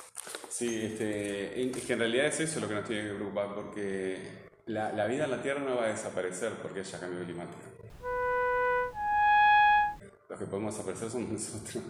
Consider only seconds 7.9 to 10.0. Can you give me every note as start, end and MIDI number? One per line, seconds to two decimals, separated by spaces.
8.02 8.89 71
8.95 9.92 80